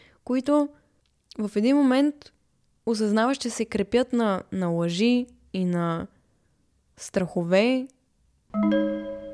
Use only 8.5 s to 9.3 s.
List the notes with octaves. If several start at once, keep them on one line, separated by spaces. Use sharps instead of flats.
G#3
D#4
C#5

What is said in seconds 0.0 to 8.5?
които в един момент осъзнаваш, че се крепят на, на лъжи и на страхове